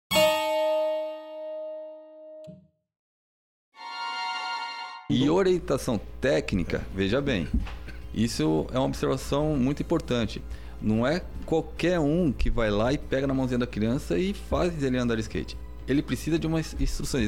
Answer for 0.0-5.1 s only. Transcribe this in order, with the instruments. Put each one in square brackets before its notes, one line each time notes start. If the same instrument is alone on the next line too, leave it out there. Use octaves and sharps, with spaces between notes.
[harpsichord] D#4 A5 C#6
[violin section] F#5 A5 A#5 C6 C#6 F6